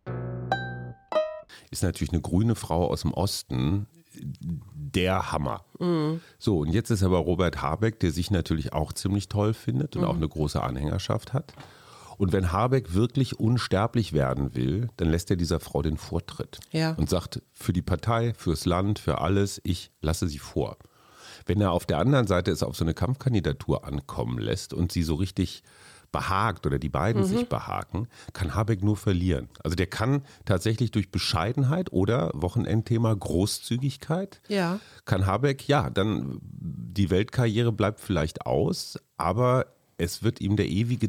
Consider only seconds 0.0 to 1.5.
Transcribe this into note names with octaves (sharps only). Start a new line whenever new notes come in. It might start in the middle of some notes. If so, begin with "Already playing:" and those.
B1 F3 F#3
G5
D#5 E5 B5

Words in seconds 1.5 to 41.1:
ist natürlich eine grüne Frau aus dem Osten der Hammer. Mhm. So, und jetzt ist aber Robert Habeck, der sich natürlich auch ziemlich toll findet und mhm. auch eine große Anhängerschaft hat. Und wenn Habeck wirklich unsterblich werden will, dann lässt er dieser Frau den Vortritt ja. und sagt, für die Partei, fürs Land, für alles, ich lasse sie vor. Wenn er auf der anderen Seite es auf so eine Kampfkandidatur ankommen lässt und sie so richtig behagt oder die beiden mhm. sich behaken, kann Habeck nur verlieren. Also der kann tatsächlich durch Bescheidenheit oder Wochenendthema Großzügigkeit, ja. kann Habeck, ja, dann die Weltkarriere bleibt vielleicht aus, aber es wird ihm der ewige